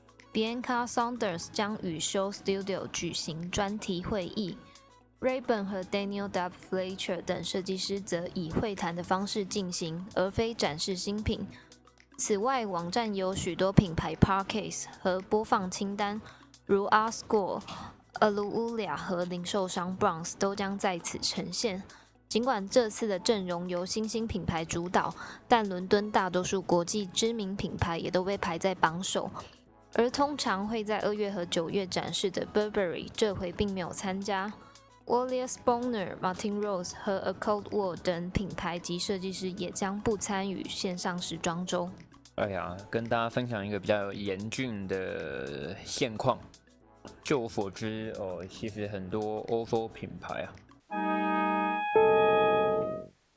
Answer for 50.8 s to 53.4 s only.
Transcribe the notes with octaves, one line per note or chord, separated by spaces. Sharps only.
G3 A3 D#4 G#5
F#1 C2 A4 D#5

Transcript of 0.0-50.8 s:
Bianca Saunders 将与 Show Studio 举行专题会议。Rayburn 和 Daniel W. Fletcher 等设计师则以会谈的方式进行，而非展示新品。此外，网站有许多品牌 Parkcase 和播放清单，如 a s c o r Aluulia 和零售商 Bronze 都将在此呈现。尽管这次的阵容由新兴品牌主导，但伦敦大多数国际知名品牌也都被排在榜首。而通常会在二月和九月展示的 Burberry 这回并没有参加。William Spooner、Martin Rose 和 A Cold War 等品牌及设计师也将不参与线上时装周。哎呀，跟大家分享一个比较严峻的现况。就我所知，哦，其实很多欧洲品牌啊，